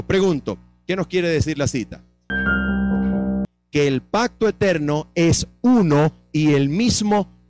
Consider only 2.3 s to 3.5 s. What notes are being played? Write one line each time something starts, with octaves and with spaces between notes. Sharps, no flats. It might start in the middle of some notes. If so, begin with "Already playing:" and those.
Already playing: C2 G6
C2 F6
G3
C2
C2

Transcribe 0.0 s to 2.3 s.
Pregunto, ¿qué nos quiere decir la cita?